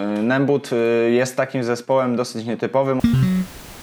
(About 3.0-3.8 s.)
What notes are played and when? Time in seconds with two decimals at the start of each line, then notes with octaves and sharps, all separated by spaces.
3.04 A#3
3.13 C3
3.22 F#3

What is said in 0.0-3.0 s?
y, Nembut y, jest takim zespołem dosyć nietypowym.